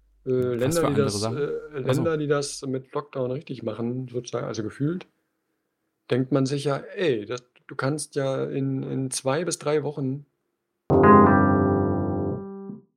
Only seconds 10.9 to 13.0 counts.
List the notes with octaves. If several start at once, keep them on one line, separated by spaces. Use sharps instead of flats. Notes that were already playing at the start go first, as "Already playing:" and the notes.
Already playing: G1 F2 C3 D#3
G#3
G3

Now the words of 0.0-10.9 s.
äh, Länder, die das, äh, Länder, die das mit Lockdown richtig machen, sozusagen, also gefühlt, denkt man sich ja, ey, das, du kannst ja in, in zwei bis drei Wochen